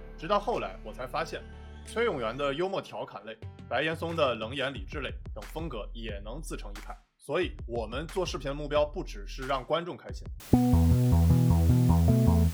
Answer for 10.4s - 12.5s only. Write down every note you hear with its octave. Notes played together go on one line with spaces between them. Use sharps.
B2 B3
E2
B2
E2
B2 E3
E2
B2
E2
B2 A3
E2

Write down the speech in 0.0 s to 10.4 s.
直到后来我才发现，崔永元的幽默调侃类、白岩松的冷眼理智类等风格也能自成一派。所以我们做视频的目标不只是让观众开心，